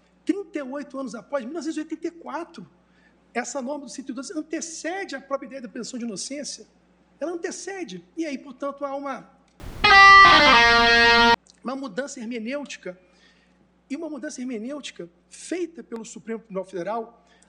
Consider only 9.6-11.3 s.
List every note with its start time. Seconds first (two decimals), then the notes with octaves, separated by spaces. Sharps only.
9.85 G#4
9.91 G4
10.25 F4
10.32 D#4
10.40 D4
10.46 C4
10.53 A#3